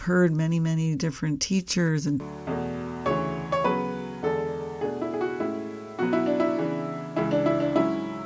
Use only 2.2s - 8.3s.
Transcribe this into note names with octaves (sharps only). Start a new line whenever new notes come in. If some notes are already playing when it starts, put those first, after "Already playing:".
Already playing: D2 D3 F#3 A3 D4
E2 B2 A3
D2 C#3 E3 C#5
C#5
C#3 F#3 B3 B4
E2 D3 G#3 A4
B2 A3 D4 G#4
E4
G#4
F#4
A2 G#3 C#4 E4
B2 F#3 B3 F#4
E4
D4
E4
C#3 E3 B3 D4
C#2 C#3 E3 E4
D4
E4
D4
G#2 F#3 C#4 E4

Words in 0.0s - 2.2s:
heard many, many different teachers and